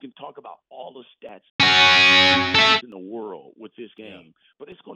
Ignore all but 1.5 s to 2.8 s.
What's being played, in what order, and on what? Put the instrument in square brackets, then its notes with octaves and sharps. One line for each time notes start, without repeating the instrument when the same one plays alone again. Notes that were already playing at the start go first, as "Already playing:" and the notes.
[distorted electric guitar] C#4 F#4
A4 E5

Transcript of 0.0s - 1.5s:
can talk about all the stats